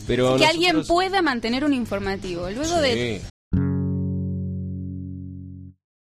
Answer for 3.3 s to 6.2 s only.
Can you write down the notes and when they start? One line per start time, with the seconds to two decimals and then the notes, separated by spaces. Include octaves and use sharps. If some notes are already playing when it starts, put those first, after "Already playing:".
3.53 F#2 C#3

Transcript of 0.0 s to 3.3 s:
Pero que alguien pueda mantener un informativo. Luego Sí. de